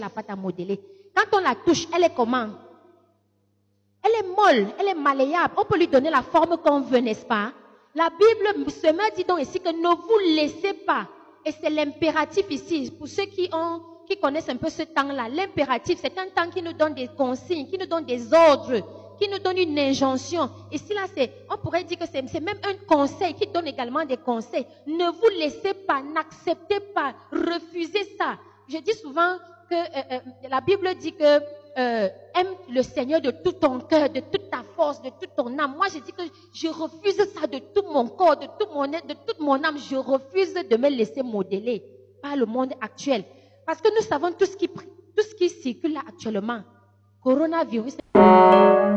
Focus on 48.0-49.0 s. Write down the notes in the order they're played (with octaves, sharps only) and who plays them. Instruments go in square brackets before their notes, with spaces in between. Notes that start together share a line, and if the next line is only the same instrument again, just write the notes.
[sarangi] F#3 [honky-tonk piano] G#3
[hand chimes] D5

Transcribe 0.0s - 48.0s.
la pâte à modeler. Quand on la touche, elle est comment? Elle est molle, elle est malléable. On peut lui donner la forme qu'on veut, n'est-ce pas? La Bible se met dit donc ici que ne vous laissez pas et c'est l'impératif ici, pour ceux qui ont, qui connaissent un peu ce temps-là. L'impératif, c'est un temps qui nous donne des consignes, qui nous donne des ordres, qui nous donne une injonction. Ici, là, c'est, on pourrait dire que c'est, même un conseil qui donne également des conseils. Ne vous laissez pas, n'acceptez pas, refusez ça. Je dis souvent que euh, euh, la Bible dit que euh, aime le Seigneur de tout ton cœur, de toute ta force, de toute ton âme. Moi, je dis que je refuse ça de tout mon corps, de tout mon de toute mon âme. Je refuse de me laisser modeler par le monde actuel. Parce que nous savons tout ce qui, tout ce qui circule là actuellement. Coronavirus